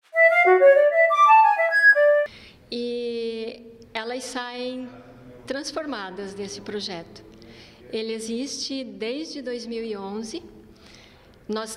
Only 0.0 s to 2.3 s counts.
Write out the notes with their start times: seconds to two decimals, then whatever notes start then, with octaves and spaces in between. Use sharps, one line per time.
0.13 E5
0.30 F5
0.45 F#4
0.59 C#5
0.75 D5
0.91 E5
1.10 D6
1.28 A5
1.43 G#5
1.57 E5
1.70 G#6
1.94 D5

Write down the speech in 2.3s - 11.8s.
e elas saem transformadas desse projeto. Ele existe desde 2011. Nós